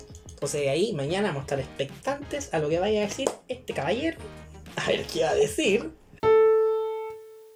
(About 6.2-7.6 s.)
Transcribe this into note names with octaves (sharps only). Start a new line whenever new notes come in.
A4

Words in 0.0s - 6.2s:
Entonces ahí mañana vamos a estar expectantes a lo que vaya a decir este caballero. A ver qué va a decir.